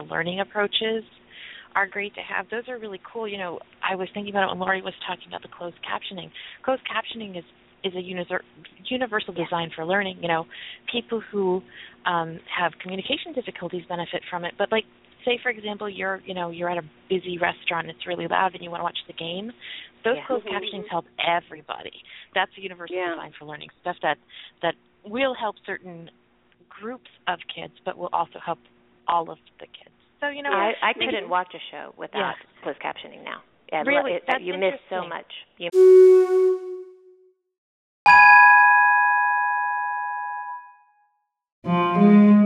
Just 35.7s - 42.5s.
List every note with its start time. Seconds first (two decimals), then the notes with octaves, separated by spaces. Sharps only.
35.73 F#4
38.06 G#5 B5 G#6 D#7
41.66 F3
41.98 G#3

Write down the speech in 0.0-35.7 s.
learning approaches are great to have. Those are really cool. You know, I was thinking about it when Lauri was talking about the closed captioning. Closed captioning is is a univer- universal design for learning. You know, people who um, have communication difficulties benefit from it. But like, say for example, you're you know you're at a busy restaurant, it's really loud, and you want to watch the game. Those Yeah. closed Mhm. captionings help everybody. That's a universal Yeah. design for learning stuff that that will help certain groups of kids, but will also help all of the kids. So you know, I, I couldn't watch a show without Yeah. closed captioning now. Yeah, Really? it- That's you miss so much. You